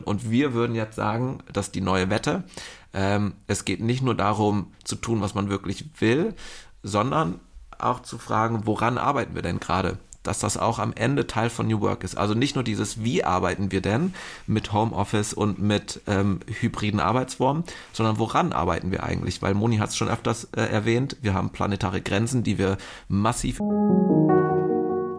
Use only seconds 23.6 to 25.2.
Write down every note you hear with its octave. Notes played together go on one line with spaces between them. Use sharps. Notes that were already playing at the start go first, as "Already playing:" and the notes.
Already playing: G#3
G#4
F#3
D#3
F#4
F#4
A#3
F#4